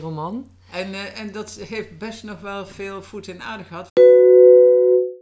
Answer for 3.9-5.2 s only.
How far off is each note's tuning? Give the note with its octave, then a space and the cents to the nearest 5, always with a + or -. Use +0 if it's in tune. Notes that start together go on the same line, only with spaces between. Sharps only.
F#4 +0 B4 +20